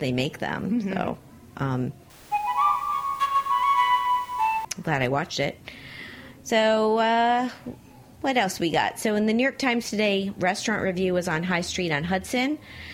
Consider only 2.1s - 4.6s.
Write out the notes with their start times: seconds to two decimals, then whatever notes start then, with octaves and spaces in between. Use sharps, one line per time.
2.32 G#5
2.47 B5
2.57 C#6
2.61 D6
2.91 C#6
3.20 C#6
3.35 C#6
3.50 B5
3.63 C#6
3.77 B5
4.39 A5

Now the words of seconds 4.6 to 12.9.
glad I watched it. So uh, what else we got? So in the New York Times today, restaurant review was on High Street on Hudson.